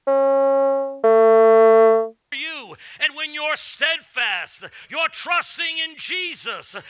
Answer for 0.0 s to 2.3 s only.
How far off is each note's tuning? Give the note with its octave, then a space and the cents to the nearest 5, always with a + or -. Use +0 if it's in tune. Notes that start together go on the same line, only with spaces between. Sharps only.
C#4 -25
A3 +30